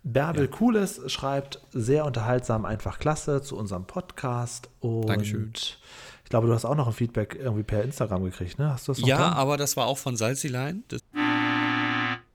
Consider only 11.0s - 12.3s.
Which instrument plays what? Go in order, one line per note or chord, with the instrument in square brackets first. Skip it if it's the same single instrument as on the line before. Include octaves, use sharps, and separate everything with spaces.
[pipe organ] A#2 B3 C4 [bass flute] D4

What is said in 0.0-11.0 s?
Bärbel Cooles schreibt sehr unterhaltsam, einfach klasse zu unserem Podcast. Und Dankeschön. ich glaube, du hast auch noch ein Feedback irgendwie per Instagram gekriegt, ne? Hast du das noch Ja, dran? aber das war auch von Salzilein.